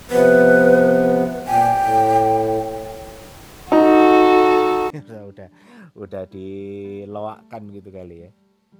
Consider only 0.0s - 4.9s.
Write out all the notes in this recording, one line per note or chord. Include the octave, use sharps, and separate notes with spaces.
C3 F3 B3 B4
A#2 G5 G#5
A2
D#4 F#4 A4